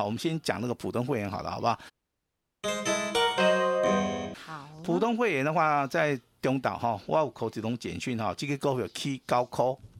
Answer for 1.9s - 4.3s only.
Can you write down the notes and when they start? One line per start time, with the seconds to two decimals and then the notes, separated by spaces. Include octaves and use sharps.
2.64 G#3 C5
2.86 G#3 E4 A4
3.15 A#4 F#5 C#6 D6
3.38 F#3 C5 D#5
3.84 E2 G2